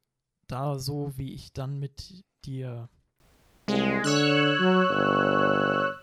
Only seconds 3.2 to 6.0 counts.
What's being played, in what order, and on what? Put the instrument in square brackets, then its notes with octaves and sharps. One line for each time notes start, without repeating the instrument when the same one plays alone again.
[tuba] C2 [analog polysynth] G#3
[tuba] D3 [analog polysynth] C#5 E6 F#6
[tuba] F#3
G1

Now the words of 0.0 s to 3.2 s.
da so, wie ich dann mit dir,